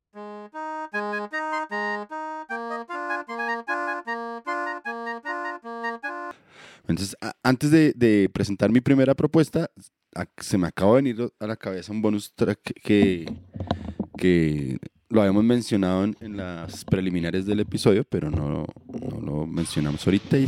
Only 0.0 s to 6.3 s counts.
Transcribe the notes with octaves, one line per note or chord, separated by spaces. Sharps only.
G#3
D#4
G#3 G#5
G#5
D#4 A#5
C6
G#3 A#5
D#4
A#3 G5
D#5
D4 F4 F5
G#5
A#3 C6
G#5
A#5
D4 F4 G#5
G#5
A#3 A#5
D4 F4 C6
A#5
A#3 G#5
A#5
D4 F4 A#5
A#5
A#3
A#5
D4 F4 G#5